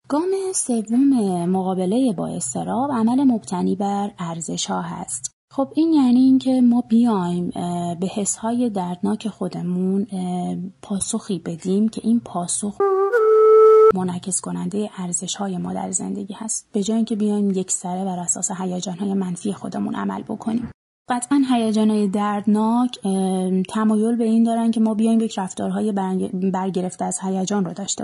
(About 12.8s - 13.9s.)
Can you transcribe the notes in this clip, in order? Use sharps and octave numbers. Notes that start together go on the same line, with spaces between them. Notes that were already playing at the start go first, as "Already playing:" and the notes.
Already playing: G4
B4
A4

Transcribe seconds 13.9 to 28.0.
منعکس کننده ارزش های ما در زندگی هست به جای اینکه بیایم یک سره بر اساس هیجان های منفی خودمون عمل بکنیم. قطعا هیجان های دردناک تمایل به این دارن که ما بیایم یک رفتارهای برگرفته از هیجان رو داشته